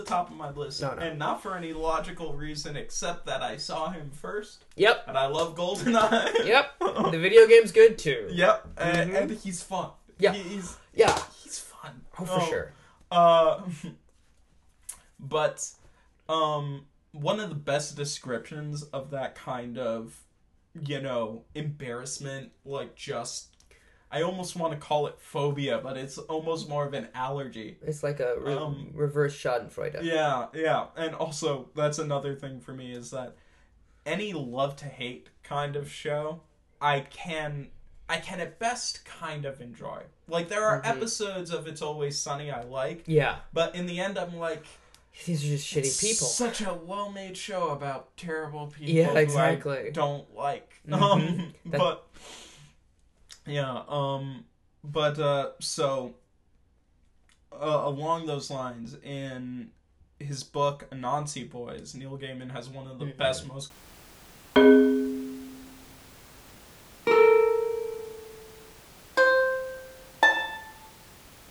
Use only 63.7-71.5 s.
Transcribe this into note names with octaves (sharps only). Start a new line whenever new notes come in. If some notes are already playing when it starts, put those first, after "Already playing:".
C4 G#4 D#5
A4 A#4
C5
A5